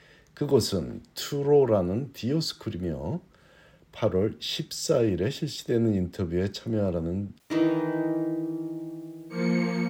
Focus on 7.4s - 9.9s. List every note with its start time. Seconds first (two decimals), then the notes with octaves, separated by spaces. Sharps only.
7.50 D#3 E3 D#4
9.28 F3 A#3 C#7